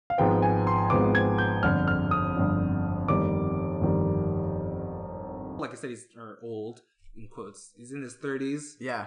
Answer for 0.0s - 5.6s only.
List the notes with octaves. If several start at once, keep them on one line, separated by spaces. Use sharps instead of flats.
F5
G#1 G#2 F3 G#3 B3 G5
G#5
C6
G#1 G#2 F3 G#3 B3 D6
G#6
G6
G1 F2 D3 F6
F6
D#6
G1 F2 D3
G1 F2 D#3 G3 D6
G1 F2 D#3 G3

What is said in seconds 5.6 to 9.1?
Like I said, he's or old in quotes. He's in his thirties. Yeah.